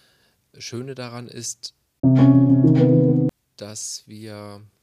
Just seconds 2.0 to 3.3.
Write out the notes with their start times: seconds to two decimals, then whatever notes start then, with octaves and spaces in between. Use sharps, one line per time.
2.03 C3
2.19 C#4
2.33 C3
2.49 C3
2.64 D#3
2.78 B3
2.93 D#3
3.08 B3